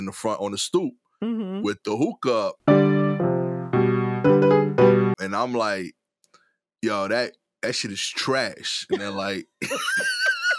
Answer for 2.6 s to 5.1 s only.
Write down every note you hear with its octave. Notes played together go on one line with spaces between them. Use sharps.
D3 G3 D5
C3 F3
B2 G3
D3 G3 B4
B4
G#4
B2 G3 B4